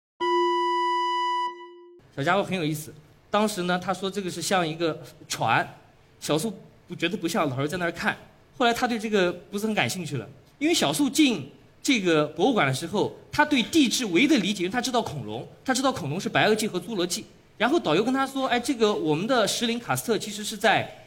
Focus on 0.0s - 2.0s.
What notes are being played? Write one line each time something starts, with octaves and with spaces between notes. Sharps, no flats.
F4 B5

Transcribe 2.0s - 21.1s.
小家伙很有意思。当时呢，他说这个是像一个船，小树不觉得不像，老师在那儿看。后来他对这个不是很感兴趣了，因为小树进这个博物馆的时候，他对地质唯一的理解，因为他知道恐龙，他知道恐龙是白垩纪和侏罗纪。然后导游跟他说：“哎，这个我们的石林喀斯特其实是在